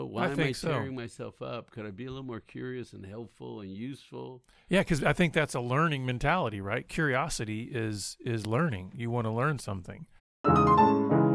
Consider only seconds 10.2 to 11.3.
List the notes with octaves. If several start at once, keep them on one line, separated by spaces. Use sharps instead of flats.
E2 C#3 G#3 D#4 E6
D#6
C6
A2 G#3 C#4 A5
C#3 E3 G#3 D#4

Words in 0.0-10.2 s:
Why I am I think so. tearing myself up? Could I be a little more curious and helpful and useful? Yeah, because I think that's a learning mentality, right? Curiosity is is learning. You want to learn something.